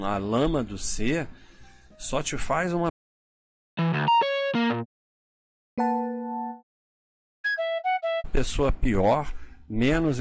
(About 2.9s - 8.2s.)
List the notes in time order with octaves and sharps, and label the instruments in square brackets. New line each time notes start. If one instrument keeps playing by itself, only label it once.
[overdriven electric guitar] E3
D2
A#5
C#5
A#3
A#2
[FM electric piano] A#3 B4 F#5 A5
[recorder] G#6
E5
F#5
E5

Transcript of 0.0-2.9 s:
a lama do ser, só te faz uma